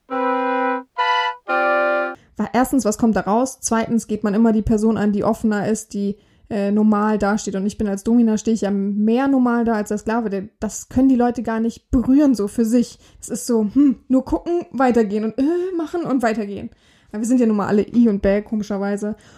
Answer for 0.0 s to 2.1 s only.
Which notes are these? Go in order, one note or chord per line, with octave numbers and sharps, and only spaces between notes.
C4 B4
B4 F5 A5 B5
C4 F4 G4 D5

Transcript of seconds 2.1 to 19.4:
weil erstens, was kommt da raus? Zweitens geht man immer die Person an, die offener ist, die äh, normal dasteht. Und ich bin als Domina, stehe ich ja mehr normal da als der Sklave. Das können die Leute gar nicht berühren, so für sich. Es ist so, hm, nur gucken, weitergehen und äh, machen und weitergehen. Weil wir sind ja nun mal alle I und Bä, komischerweise.